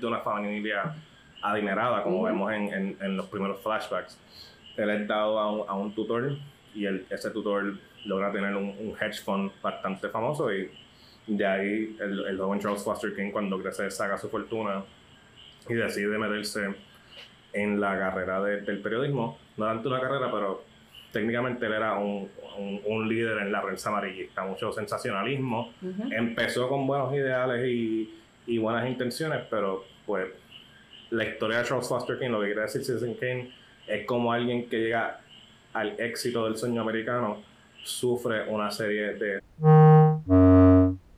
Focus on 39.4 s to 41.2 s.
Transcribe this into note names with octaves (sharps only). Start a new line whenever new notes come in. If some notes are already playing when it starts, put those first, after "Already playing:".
D#3
F#2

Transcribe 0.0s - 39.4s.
de una familia adinerada como Ujú. vemos en, en, en los primeros flashbacks. Él es dado a un, a un tutor y ese tutor logra tener un, un hedge fund bastante famoso y de ahí el, el joven Charles Foster King cuando crece saca su fortuna y decide meterse en la carrera de- del periodismo. No tanto una carrera, pero técnicamente él era un, un- un líder en la prensa amarillista, mucho sensacionalismo. Empezó con buenos ideales y, y buenas intenciones, pero pues la historia de Charles Foster King, lo que quiere decir Citizen Kane, es como alguien que llega al éxito del sueño americano, sufre una serie de